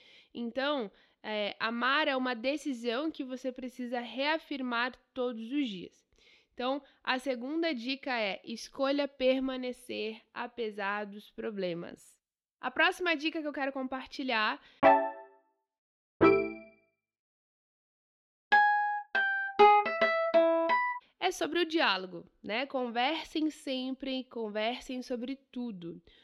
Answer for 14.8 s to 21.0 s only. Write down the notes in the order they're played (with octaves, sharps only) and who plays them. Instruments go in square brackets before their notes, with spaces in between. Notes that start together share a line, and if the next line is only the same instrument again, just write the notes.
[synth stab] C#4 E4 G4 E5 A5
G#1 A3 E4 G4 E5 D7
[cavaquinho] G#5
G5
G#4
E5
E5
E4
B5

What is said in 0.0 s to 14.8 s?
Então, é, amar é uma decisão que você precisa reafirmar todos os dias. Então, a segunda dica é: escolha permanecer apesar dos problemas. A próxima dica que eu quero compartilhar